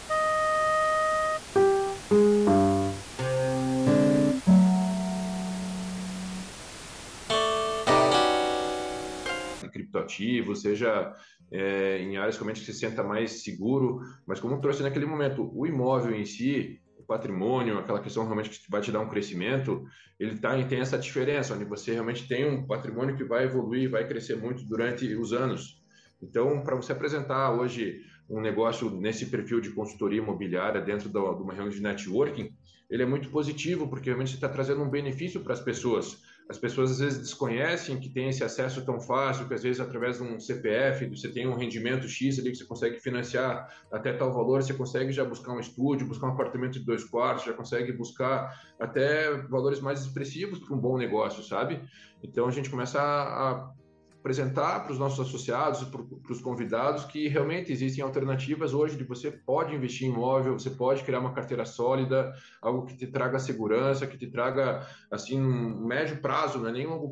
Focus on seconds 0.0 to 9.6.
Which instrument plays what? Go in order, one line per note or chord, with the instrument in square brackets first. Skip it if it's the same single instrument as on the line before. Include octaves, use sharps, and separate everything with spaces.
[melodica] D#5
[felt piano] G4
G#3
G2
[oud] C3
[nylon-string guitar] D3 G#3
F#3 A3 E5 F#5
[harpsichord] A3 [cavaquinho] D5 C#6
[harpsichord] A2 C3 [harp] D#4 B4 D5 [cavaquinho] G4 D#5 D6
[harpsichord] C#4 F#4 [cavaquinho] G4
[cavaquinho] C5 F5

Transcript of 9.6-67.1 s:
de criptoativos, seja é, em áreas que você se senta mais seguro. Mas como trouxe naquele momento, o imóvel em si, patrimônio, aquela questão realmente que vai te dar um crescimento, ele tá, tem essa diferença, onde você realmente tem um patrimônio que vai evoluir, vai crescer muito durante os anos. Então, para você apresentar hoje um negócio nesse perfil de consultoria imobiliária dentro de uma reunião de networking, ele é muito positivo, porque realmente você está trazendo um benefício para as pessoas. As pessoas às vezes desconhecem que tem esse acesso tão fácil, que às vezes através de um CPF, você tem um rendimento X ali que você consegue financiar até tal valor, você consegue já buscar um estúdio, buscar um apartamento de dois quartos, já consegue buscar até valores mais expressivos para um bom negócio, sabe? Então a gente começa a apresentar para os nossos associados, para os convidados, que realmente existem alternativas hoje de você pode investir em imóvel, você pode criar uma carteira sólida, algo que te traga segurança, que te traga, assim, um médio prazo, não é nem longo